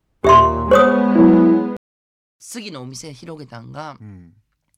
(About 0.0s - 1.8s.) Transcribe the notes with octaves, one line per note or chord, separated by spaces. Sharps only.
D#2 A#2 G4 E5 C6
G#3 B3 C5 C#5 C#6 D#6
F#3 E4